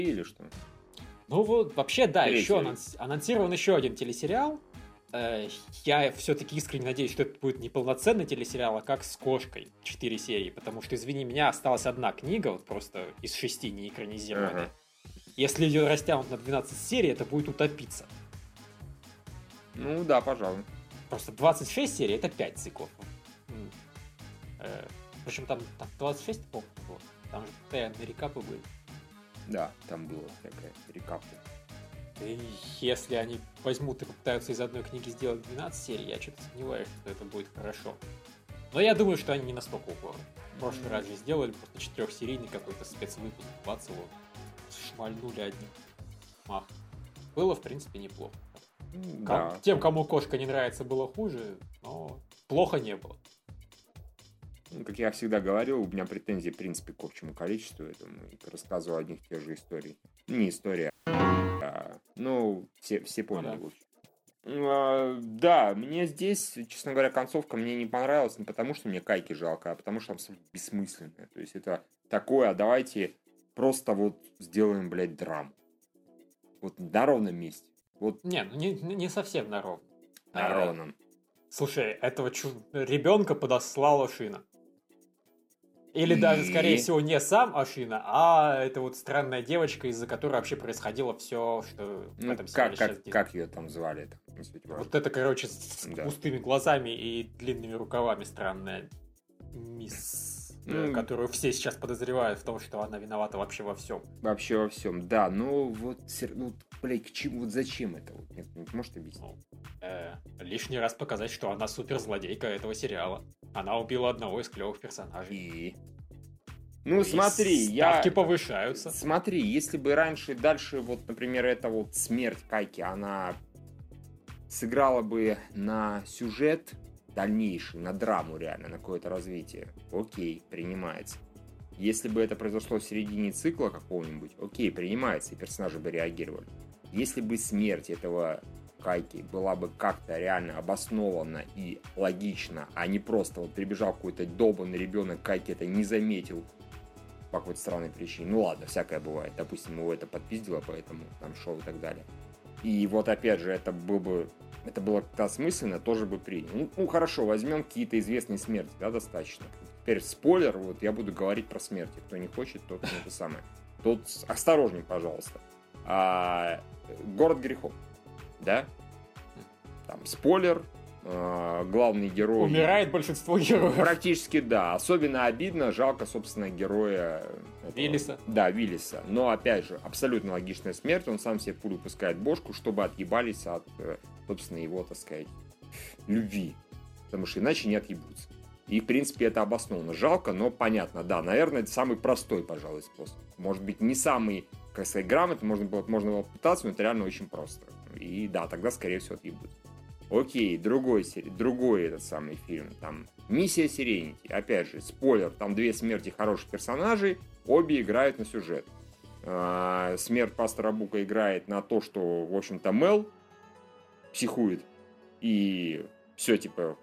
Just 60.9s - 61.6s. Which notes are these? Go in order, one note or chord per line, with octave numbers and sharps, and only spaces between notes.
E3
F2
F#2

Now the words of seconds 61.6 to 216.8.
а... Ну, все, все поняли Ну. А, Да, мне здесь, честно говоря, концовка мне не понравилась не потому, что мне кайки жалко, а потому что абсолютно бессмысленная. То есть это такое, а давайте просто вот сделаем, блядь, драму. Вот на ровном месте. Вот Не, ну не, не совсем на ровном. на А, ровном. Слушай, этого чу- ребенка подослала Шина. Или даже, скорее всего, не сам Ашина, а это вот странная девочка, из-за которой вообще происходило все, что в Ну, этом как, как, как ее там звали? Важно. Вот это, короче, с Да. пустыми глазами и длинными рукавами странная мисс, Ну, которую все сейчас подозревают в том, что она виновата вообще во всем. Вообще во всем, да. Ну вот, ну, блядь, к чему, вот зачем это? Вот, нет, не может объяснить? Ну, э, лишний раз показать, что она суперзлодейка этого сериала. Она убила одного из клевых персонажей. И... Ну, И смотри, я... Ставки повышаются. Смотри, если бы раньше, дальше, вот, например, эта вот смерть Кайки, она сыграла бы на сюжет дальнейший, на драму реально, на какое-то развитие, окей, принимается. Если бы это произошло в середине цикла какого-нибудь, окей, принимается, и персонажи бы реагировали. Если бы смерть этого Кайки была бы как-то реально обоснована и логична, а не просто вот прибежал какой-то долбанный ребенок, Кайки это не заметил, по какой-то странной причине. Ну ладно, всякое бывает. Допустим, его это подпиздило, поэтому там шел и так далее. И вот опять же, это было бы это было как-то осмысленно, тоже бы принял. Ну, ну, хорошо, возьмем какие-то известные смерти, да, достаточно. Теперь спойлер, вот я буду говорить про смерти. Кто не хочет, тот это самое. Тут осторожней, пожалуйста. А, город грехов, да? Там спойлер, главный герой... Умирает большинство героев. Практически да. Особенно обидно, жалко, собственно, героя... этого- Виллиса. Да, Виллиса. Но, опять же, абсолютно логичная смерть. Он сам себе пулю пускает бошку, чтобы отъебались от, э, собственно, его, так сказать, любви. Потому что иначе не отъебутся. И, в принципе, это обосновано. Жалко, но понятно, да. Наверное, это самый простой, пожалуй, способ. Может быть, не самый, как сказать, грамотный, можно было, можно было попытаться, но это реально очень просто. И да, тогда, скорее всего, отъебутся. Окей, другой, другой этот самый фильм. Там Миссия Сиренити. Опять же, спойлер, там две смерти хороших персонажей, обе играют на сюжет. А, Смерть пастора Бука играет на то, что, в общем-то, Мел психует и все, типа,